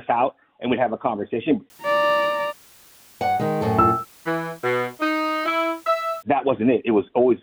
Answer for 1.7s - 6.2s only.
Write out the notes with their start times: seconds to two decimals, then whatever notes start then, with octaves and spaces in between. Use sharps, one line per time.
1.83 D5 A#5
3.21 G2 F#5
3.39 D#3 G#3
3.61 F#2 A2 A4
3.79 E6
4.25 E3
4.64 B2
5.00 D#4
5.46 E4
5.86 E5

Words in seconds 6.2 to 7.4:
That wasn't it. It was always